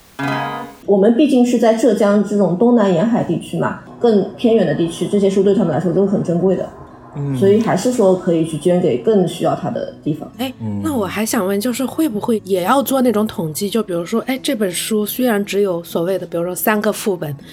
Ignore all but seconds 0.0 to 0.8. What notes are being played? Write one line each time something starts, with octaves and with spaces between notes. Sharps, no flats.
C#3 G#3 A#3 B3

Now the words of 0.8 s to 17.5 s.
我们毕竟是在浙江这种东南沿海地区嘛，更偏远的地区，这些书对他们来说都是很珍贵的，嗯所以还是说可以去捐给更需要它的地方。哎，那我还想问，就是会不会也要做那种统计？就比如说，哎，这本书虽然只有所谓的，比如说三个副本，